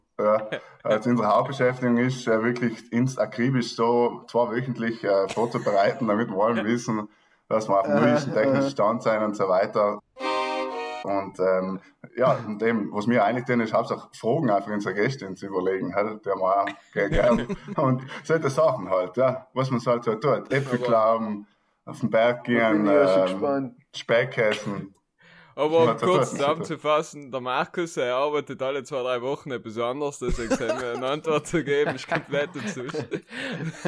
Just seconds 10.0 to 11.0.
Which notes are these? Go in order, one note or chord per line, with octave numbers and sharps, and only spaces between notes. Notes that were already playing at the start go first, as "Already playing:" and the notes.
C4 D#4 G4 C5 D#5
F#4 A#4 D#5